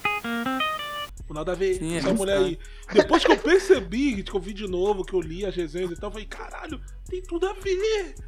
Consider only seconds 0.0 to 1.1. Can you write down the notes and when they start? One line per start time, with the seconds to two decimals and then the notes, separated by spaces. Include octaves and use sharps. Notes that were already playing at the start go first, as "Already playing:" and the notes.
0.05 G#4
0.24 A#3
0.46 C4
0.60 D#5
0.79 D5